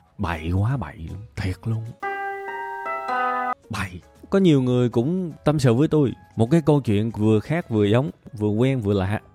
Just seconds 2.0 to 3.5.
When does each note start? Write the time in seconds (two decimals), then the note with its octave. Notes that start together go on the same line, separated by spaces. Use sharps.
2.03 G4
2.48 A#5
2.86 E5
3.08 B3